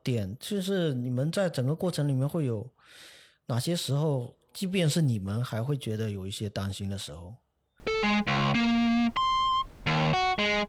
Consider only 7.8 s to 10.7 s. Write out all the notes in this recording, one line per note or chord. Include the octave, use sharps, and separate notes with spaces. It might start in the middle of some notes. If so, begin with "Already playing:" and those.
A4
G#3
C#2
A#3
C6
D#2
F#4
G#3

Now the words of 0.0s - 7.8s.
点就是你们在整个过程里面会有哪些时候，即便是你们还会觉得有一些担心的时候，